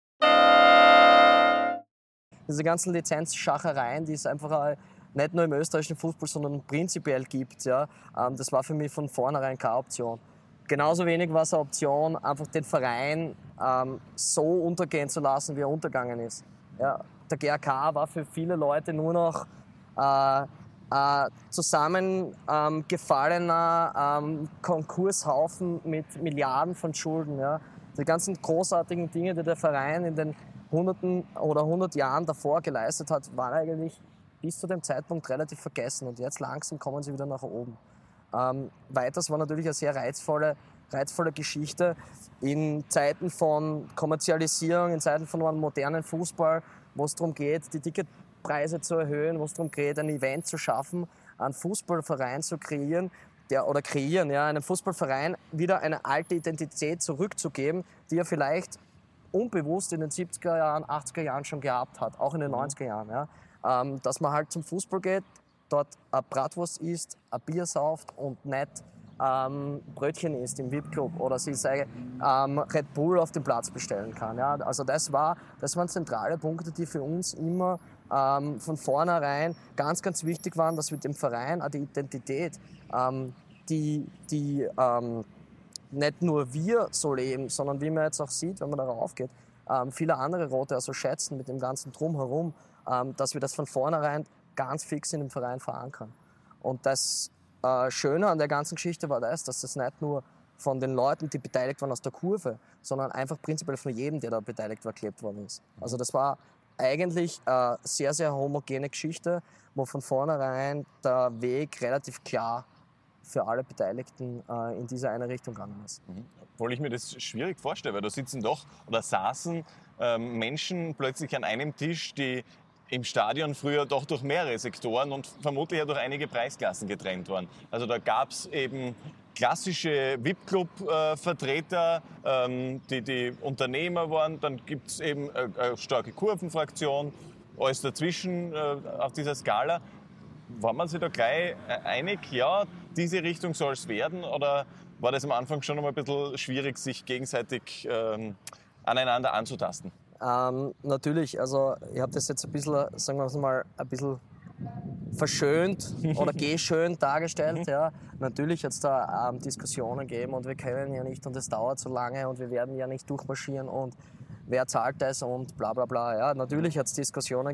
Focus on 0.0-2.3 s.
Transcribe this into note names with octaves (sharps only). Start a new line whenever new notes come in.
A2 C4 D4 D#5 F5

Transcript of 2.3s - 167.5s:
Diese ganzen Lizenzschachereien, die es einfach nicht nur im österreichischen Fußball, sondern prinzipiell gibt, ja, ähm, das war für mich von vornherein keine Option. Genauso wenig war es eine Option, einfach den Verein ähm, so untergehen zu lassen, wie er untergegangen ist. Ja, der GRK war für viele Leute nur noch äh, äh, zusammengefallener ähm, ähm, Konkurshaufen mit Milliarden von Schulden. Ja. Die ganzen großartigen Dinge, die der Verein in den Hunderten oder hundert Jahren davor geleistet hat, waren eigentlich bis zu dem Zeitpunkt relativ vergessen und jetzt langsam kommen sie wieder nach oben. Ähm, weiters war natürlich eine sehr reizvolle, reizvolle Geschichte in Zeiten von Kommerzialisierung, in Zeiten von einem modernen Fußball, wo es darum geht, die Ticket Preise zu erhöhen, wo es darum geht, ein Event zu schaffen, einen Fußballverein zu kreieren, der, oder kreieren, ja, einem Fußballverein wieder eine alte Identität zurückzugeben, die er vielleicht unbewusst in den 70er Jahren, 80er Jahren schon gehabt hat, auch in den 90er mhm. Jahren. Ja. Ähm, dass man halt zum Fußball geht, dort eine Bratwurst isst, ein Bier sauft und nicht ähm, Brötchen isst im VIP-Club oder sie sei, ähm, Red Bull auf dem Platz bestellen kann. Ja. Also das, war, das waren zentrale Punkte, die für uns immer ähm, von vornherein ganz, ganz wichtig waren, dass wir dem Verein auch die Identität, ähm, die, die ähm, nicht nur wir so leben, sondern wie man jetzt auch sieht, wenn man darauf geht, ähm, viele andere Rote also schätzen mit dem ganzen Drumherum, ähm, dass wir das von vornherein ganz fix in dem Verein verankern. Und das äh, Schöne an der ganzen Geschichte war das, dass das nicht nur von den Leuten, die beteiligt waren aus der Kurve, sondern einfach prinzipiell von jedem, der da beteiligt war, geklebt worden ist. Also das war eigentlich eine sehr, sehr homogene Geschichte, wo von vornherein der Weg relativ klar für alle Beteiligten äh, in diese eine Richtung gegangen ist. Mhm. Obwohl ich mir das schwierig vorstelle, weil da sitzen doch oder saßen ähm, Menschen plötzlich an einem Tisch, die im Stadion früher doch durch mehrere Sektoren und vermutlich ja durch einige Preisklassen getrennt waren. Also da gab es eben klassische VIP-Club-Vertreter, ähm, die die Unternehmer waren. Dann gibt es eben eine starke Kurvenfraktion, alles dazwischen äh, auf dieser Skala. War man sich da gleich einig, ja, diese Richtung soll es werden? Oder war das am Anfang schon noch ein bisschen schwierig, sich gegenseitig ähm, aneinander anzutasten? Ähm, natürlich, also ich habe das jetzt ein bisschen, sagen wir mal, ein bisschen verschönt oder geschönt dargestellt. Ja. Natürlich hat es da ähm, Diskussionen gegeben und wir können ja nicht und es dauert so lange und wir werden ja nicht durchmarschieren und wer zahlt das und bla bla bla. Ja. Natürlich hat es Diskussionen